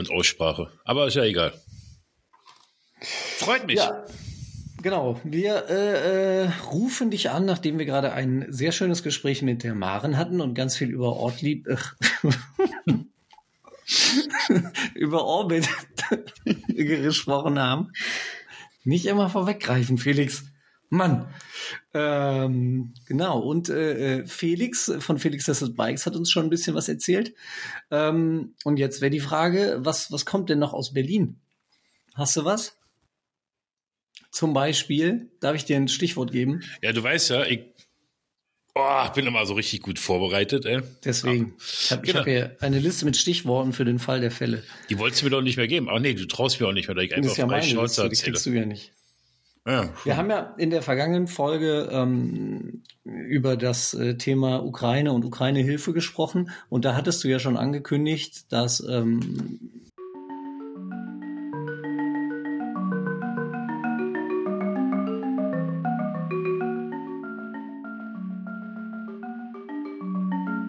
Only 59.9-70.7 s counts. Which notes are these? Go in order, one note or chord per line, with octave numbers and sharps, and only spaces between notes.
F#4
C#4
C#4
C#4
A4
F#3
A#3
D4
D4
D4
D3
A#4
D4
D4
D4
A#4
D4
A#3
F#3
D#3
D#3
A#3
D#3
A#3
D#4
A#3
F#4
D#4
F#4
G3
G3
C4
G3
A4
C4
G3
E3
E3
A#3
G3
E3
F#4
F#4
A#3
A#3
C#4
F#4
A3
A3
C#4
A3
A3
A3
F#3
A3
A3
A3
A3
A3
G4
A#3
A#3
G4
D4
G4
F#3
F#3
C#4
A3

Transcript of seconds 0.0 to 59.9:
und Aussprache. Aber ist ja egal. Freut mich. Ja, genau. Wir äh, äh, rufen dich an, nachdem wir gerade ein sehr schönes Gespräch mit der Maren hatten und ganz viel über Ortlieb, äh, über Orbit gesprochen haben. Nicht immer vorweggreifen, Felix. Mann. Ähm, genau, und äh, äh Felix von Felix Tested Bikes hat uns schon ein bisschen was erzählt. Ähm, und jetzt wäre die Frage, was, was kommt denn noch aus Berlin? Hast du was? Zum Beispiel, darf ich dir ein Stichwort geben? Ja, du weißt ja, ich oh, bin immer so richtig gut vorbereitet. Ey. Deswegen. Ich habe genau. hab hier eine Liste mit Stichworten für den Fall der Fälle. Die wolltest du mir doch nicht mehr geben. Ach nee, du traust mir auch nicht mehr, da ich einfach ja meine Liste, die kriegst du ja nicht. Ja. Wir haben ja in der vergangenen Folge ähm, über das äh, Thema Ukraine und Ukraine-Hilfe gesprochen und da hattest du ja schon angekündigt, dass ähm,